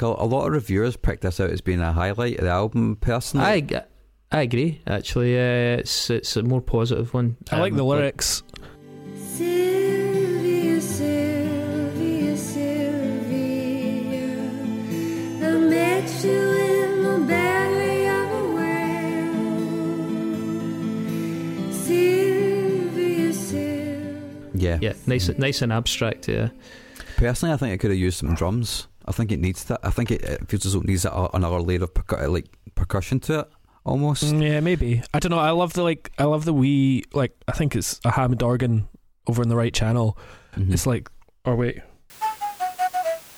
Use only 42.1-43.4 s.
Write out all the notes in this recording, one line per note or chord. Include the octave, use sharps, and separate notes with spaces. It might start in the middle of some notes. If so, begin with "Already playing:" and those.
A5
G#5
F#5
F#5
F#5
E5